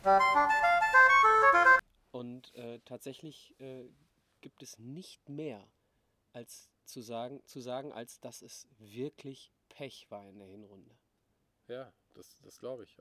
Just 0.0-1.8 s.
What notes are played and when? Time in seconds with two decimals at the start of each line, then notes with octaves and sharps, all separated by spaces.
0.05 G3
0.20 C6
0.35 D4
0.50 A5
0.63 F5
0.81 A5
0.94 C5
1.09 C#6
1.24 A4
1.42 C#5
1.54 F4
1.65 C5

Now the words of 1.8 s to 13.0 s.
und äh, tatsächlich äh, gibt es nicht mehr als zu sagen, zu sagen, als dass es wirklich Pech war in der Hinrunde. Ja, das, das glaube ich.